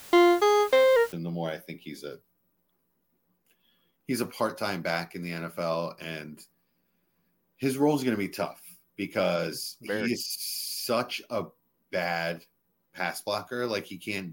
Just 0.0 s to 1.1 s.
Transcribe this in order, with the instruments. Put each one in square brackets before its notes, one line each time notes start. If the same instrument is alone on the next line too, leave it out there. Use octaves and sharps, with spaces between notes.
[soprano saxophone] F4
G#4
C5
A#4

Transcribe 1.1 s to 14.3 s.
him, the more I think he's a he's a part-time back in the NFL, and his role is going to be tough because Very. he's such a bad pass blocker. Like he can't